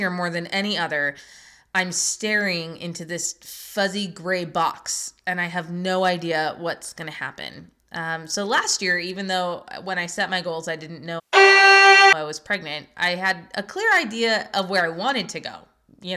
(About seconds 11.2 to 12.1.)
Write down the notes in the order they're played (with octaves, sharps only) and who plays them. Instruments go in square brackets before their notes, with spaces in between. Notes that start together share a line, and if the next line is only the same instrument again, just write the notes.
[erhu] G4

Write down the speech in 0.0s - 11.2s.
year, more than any other, I'm staring into this fuzzy gray box and I have no idea what's going to happen. Um, so last year, even though when I set my goals, I didn't know